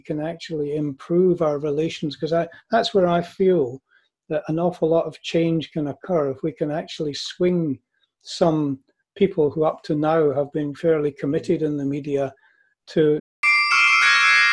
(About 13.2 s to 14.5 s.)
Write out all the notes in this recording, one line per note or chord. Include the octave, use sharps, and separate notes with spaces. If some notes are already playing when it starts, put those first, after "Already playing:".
D6 C7 D7
C#6 E6 F6 C#7 E7
D7
E6 F#6 G#6 A#6 C#7
C7